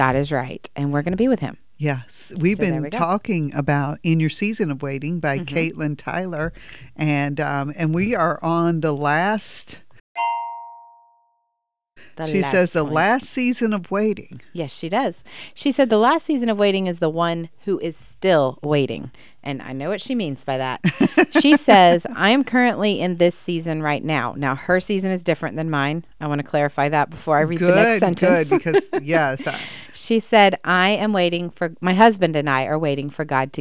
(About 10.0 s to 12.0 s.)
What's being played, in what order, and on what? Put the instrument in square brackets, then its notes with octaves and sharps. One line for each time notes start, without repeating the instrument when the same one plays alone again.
[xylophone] F5 G#5 A#5 C6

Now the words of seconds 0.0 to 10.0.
God is right, and we're going to be with Him. Yes, we've So been we talking about "In Your Season of Waiting" by Mhm. Katelyn Tyler, and um, and we are on the last.